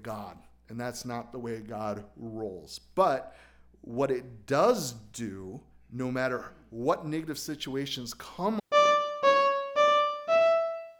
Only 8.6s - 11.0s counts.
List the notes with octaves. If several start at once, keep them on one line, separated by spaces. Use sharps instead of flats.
D5
C#5
D5
E5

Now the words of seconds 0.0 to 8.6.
God. And that's not the way God rolls. But what it does do no matter what negative situations come